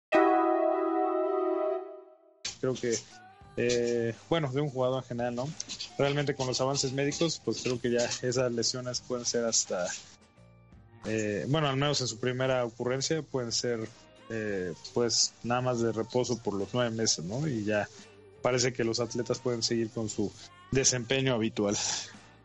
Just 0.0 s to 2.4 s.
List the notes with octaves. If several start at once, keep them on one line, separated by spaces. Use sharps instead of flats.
E4 F#4 G4 D#5 E5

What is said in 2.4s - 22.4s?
Creo que eh, bueno, de un jugador en general, ¿no? Realmente con los avances médicos, pues creo que ya esas lesiones pueden ser hasta, eh, bueno, al menos en su primera ocurrencia, pueden ser, eh, pues, nada más de reposo por los nueve meses, ¿no? Y ya parece que los atletas pueden seguir con su desempeño habitual.